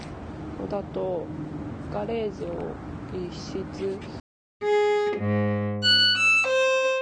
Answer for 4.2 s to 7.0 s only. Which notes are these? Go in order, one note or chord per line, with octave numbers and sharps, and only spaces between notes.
G#4
G#2
F#6
E6
C5